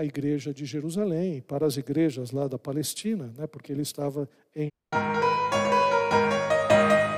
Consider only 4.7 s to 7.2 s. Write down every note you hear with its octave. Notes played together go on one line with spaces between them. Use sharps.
G#2 D#3 A#4
A#4
B4
G#2 D#3 C#5
C#5
B4
A#4
G#2 D#3 A#4
C#5
D#5
G#2 D#3 D#5
D#5